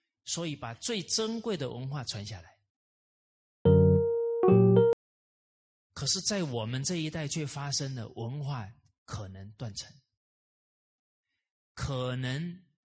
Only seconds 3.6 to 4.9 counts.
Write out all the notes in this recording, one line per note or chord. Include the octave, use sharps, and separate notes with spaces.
F#2 D3 F#3 A#4
F#4
A#2 F#3 G4
A#4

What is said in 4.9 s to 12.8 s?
可是，在我们这一代却发生了文化可能断层，可能